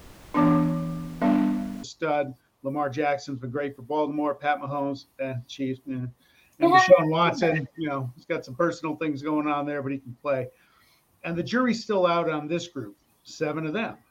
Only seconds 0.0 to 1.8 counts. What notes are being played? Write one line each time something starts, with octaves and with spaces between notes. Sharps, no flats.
E3 B3 D4
G3 B3 D4